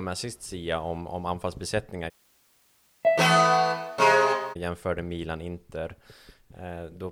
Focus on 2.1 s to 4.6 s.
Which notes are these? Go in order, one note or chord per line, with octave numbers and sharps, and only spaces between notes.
E5
E3 A3 B3
C3 G#3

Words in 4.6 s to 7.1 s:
jämförde Milan-Inter. Eh, då